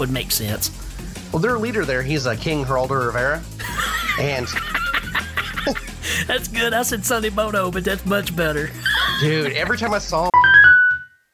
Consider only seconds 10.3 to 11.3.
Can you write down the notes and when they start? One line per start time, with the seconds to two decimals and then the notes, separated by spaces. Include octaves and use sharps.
10.34 B5
10.44 G6
10.54 G#6
10.64 F#6